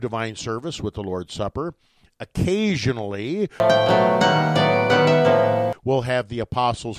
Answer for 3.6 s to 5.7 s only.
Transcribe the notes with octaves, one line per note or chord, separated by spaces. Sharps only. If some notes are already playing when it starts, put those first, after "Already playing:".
Already playing: A2 F3 A3
G5
B2 F#3 A3
D#3 G3 A#3 F#5
A2 F#3 B3 D5
D#3 G3 B3 F#5
E5
A2 F3 A#3